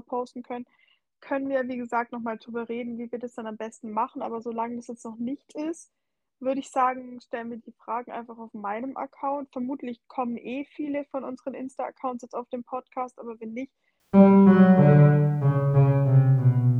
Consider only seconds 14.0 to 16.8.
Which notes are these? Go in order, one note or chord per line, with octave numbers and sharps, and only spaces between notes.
G3
F#3
D3
C#3
C#3
C3
B2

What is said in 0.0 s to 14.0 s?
posten können. Können wir, wie gesagt, noch mal drüber reden, wie wir das dann am besten machen. Aber solange das jetzt noch nicht ist, würde ich sagen, stellen wir die Fragen einfach auf meinem Account. Vermutlich kommen eh viele von unseren Insta-Accounts jetzt auf den Podcast, aber wenn nicht,